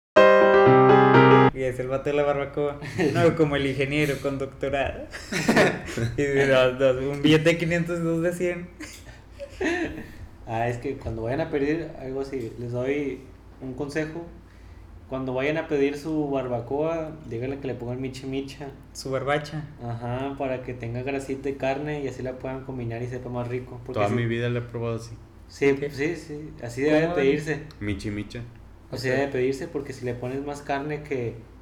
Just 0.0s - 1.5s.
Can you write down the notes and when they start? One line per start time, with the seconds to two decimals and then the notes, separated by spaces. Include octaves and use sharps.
0.16 G3 C5 D#5
0.41 G3
0.54 G4
0.66 C3
0.89 G3 G#4
1.14 C3 G4 A#4
1.31 G#4